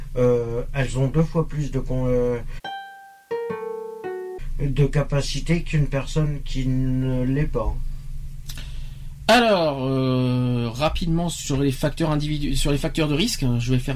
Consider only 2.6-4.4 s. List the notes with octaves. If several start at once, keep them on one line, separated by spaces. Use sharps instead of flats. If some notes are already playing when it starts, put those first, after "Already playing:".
G5
A#4
A3
F#4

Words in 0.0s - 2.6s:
euh, elles ont deux fois plus de, euh,